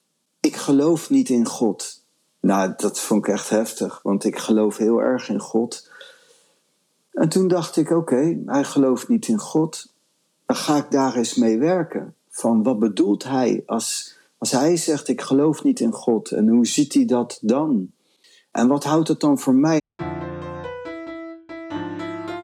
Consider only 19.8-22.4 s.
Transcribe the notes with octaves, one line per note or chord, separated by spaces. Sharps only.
F2 D3 F3 E4
C5
C5
B4
E4
E4
E4
G#2 F3 D4
E4
F4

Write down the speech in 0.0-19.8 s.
Ik geloof niet in God. Nou, dat vond ik echt heftig, want ik geloof heel erg in God. En toen dacht ik: Oké, hij gelooft niet in God. Dan ga ik daar eens mee werken. Van wat bedoelt hij als, als hij zegt: Ik geloof niet in God? En hoe ziet hij dat dan? En wat houdt het dan voor mij?